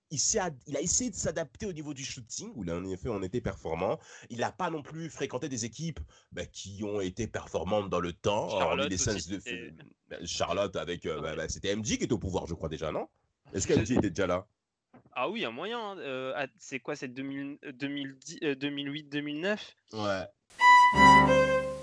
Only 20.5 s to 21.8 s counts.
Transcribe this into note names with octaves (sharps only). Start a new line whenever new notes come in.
B5
D2 D3 G3 C4 B5
C5